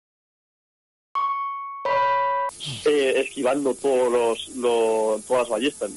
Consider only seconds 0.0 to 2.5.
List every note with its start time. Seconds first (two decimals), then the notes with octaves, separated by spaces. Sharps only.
1.15 C#6
1.85 C#5 B5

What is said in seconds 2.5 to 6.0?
eh, esquivando todos los, los- todas las ballestas.